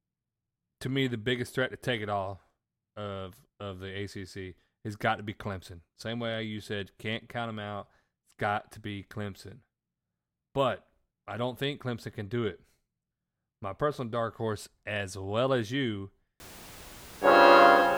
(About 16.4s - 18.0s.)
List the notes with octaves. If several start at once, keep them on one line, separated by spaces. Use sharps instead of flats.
G2 C#3 F4 C5 C#5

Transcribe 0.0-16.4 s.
To me, the biggest threat to take it all of of the ACC has got to be Clemson. Same way you said, can't count them out. It's got to be Clemson. But I don't think Clemson can do it. My personal dark horse, as well as you,